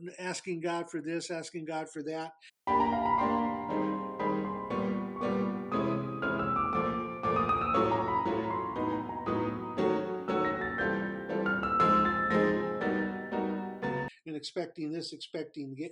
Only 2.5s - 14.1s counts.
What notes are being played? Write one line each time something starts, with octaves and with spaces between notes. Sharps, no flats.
A#3 D4 G4 B5
A#5
F5
B5
A#3 D4 G4 C6
D#3 G3 C4 D#4 G#4
D#3 G3 C4 D#4 G#4 B5
C6
A#2 G3 B3 C#6
C#6
A#2 G3 B3 D6
C3 E3 G#3 C#4 E4 D#6
C3 E3 G#3 C#4 E4 F6
E6
D6
A#2 F3 A3 D6
A#2 F3 A3 D6
D#6
D#6
E6
A2 F#3 A3 C#4 F4 C#6
A#5
B5
A2 F#3 A3 C#4 F4
C6
A2 F#3 B3 D#4 B5
A#5
A#5
A2 F#3 B3 D#4 D#6
D#3 F#3 A3 C#4 F#4
D#3 F#3 A3 C#4 F#4 E6
A#6
A6
E3 G3 C4 F4 A4 G6
E3 G3 C4 F4 A4
F6
E6
F3 G#3 C4 D#4 G#4 E6
A6
F3 G#3 C4 D#4 G#4 A#6
G3 B3 D#4 F#4 A#4 A6
G3 B3 D#4 F#4 A#4
C#3 F#3 B3 A6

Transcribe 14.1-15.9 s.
and expecting this, expecting